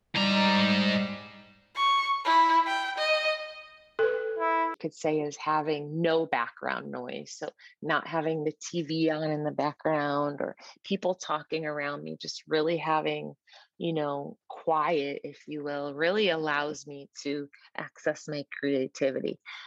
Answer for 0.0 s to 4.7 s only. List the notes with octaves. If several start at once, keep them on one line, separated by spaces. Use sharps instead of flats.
G#2 G3 A#5
C#6
E4
G5
D#5
A4 B4
E4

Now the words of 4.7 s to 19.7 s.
could say, is having no background noise. So, not having the TV on in the background or people talking around me, just really having, you know, quiet, if you will, really allows me to access my creativity.